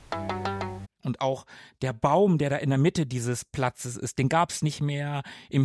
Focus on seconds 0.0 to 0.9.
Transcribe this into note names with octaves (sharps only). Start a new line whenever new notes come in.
G2 E3
F#3
G3
F#3